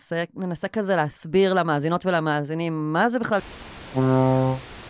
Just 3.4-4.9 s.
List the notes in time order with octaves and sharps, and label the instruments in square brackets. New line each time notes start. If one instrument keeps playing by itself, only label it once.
[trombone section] C3